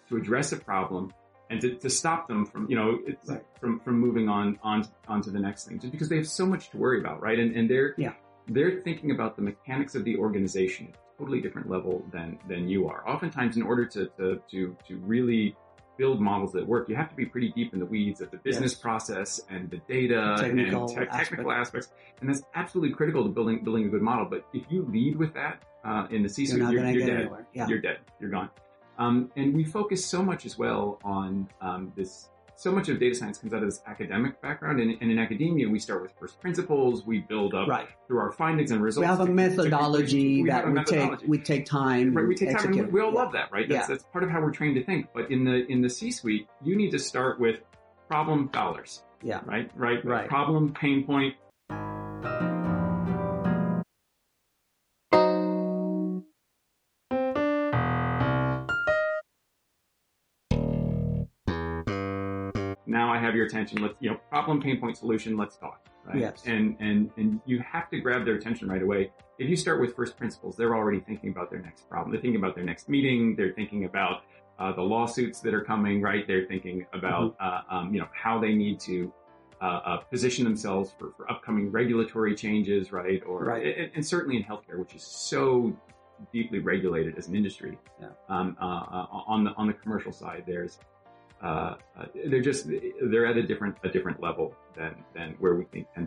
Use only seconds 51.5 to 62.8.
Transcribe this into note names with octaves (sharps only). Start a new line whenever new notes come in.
G#1 G#5
B2 F4 G4 D#5 E6
F3 A#3 C4 D#4
A#1 E2 G2
B2 G3 G4
B2 F3 G#3 A#3 C4 G#4
F#3 D#4 F#4 C5
C4
D4
E1
C2
F6
D#5
D#1
E2
G2
G2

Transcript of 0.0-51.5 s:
to address a problem, and to, to stop them from you know right. from from moving on on onto the next thing, just because they have so much to worry about, right? And and they're yeah they're thinking about the mechanics of the organization at a totally different level than than you are. Oftentimes, in order to to to, to really build models that work, you have to be pretty deep in the weeds of the business yes. process and the data technical and te- technical aspects. And that's absolutely critical to building building a good model. But if you lead with that uh, in the C-suite, you're, you're, you're dead. Yeah. You're dead. You're gone. Um, and we focus so much as well on um, this so much of data science comes out of this academic background. And, and in academia, we start with first principles. We build up right. through our findings and results. We have a methodology that we take, we take time. Right. We take time. And we all yeah. love that, right? That's, yeah. that's part of how we're trained to think. But in the, in the C-suite, you need to start with problem dollars. Yeah. Right? Right? Right. Problem, pain point.